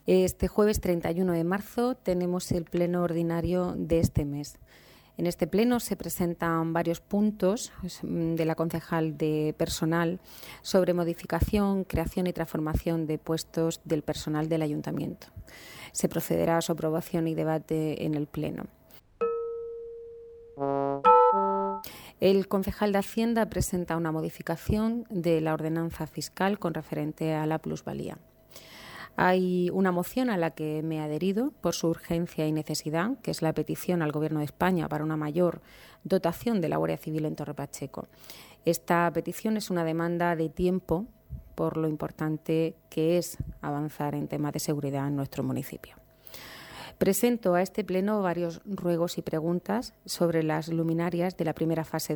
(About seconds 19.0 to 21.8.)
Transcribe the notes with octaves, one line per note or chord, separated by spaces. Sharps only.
A#4
C#3
B4 A5 E6
G3